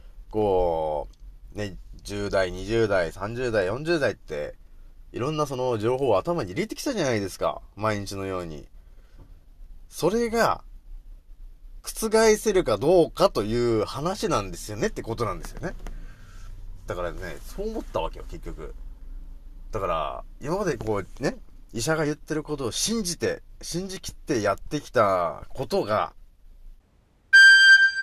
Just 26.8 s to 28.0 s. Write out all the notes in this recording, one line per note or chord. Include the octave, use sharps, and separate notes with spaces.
G6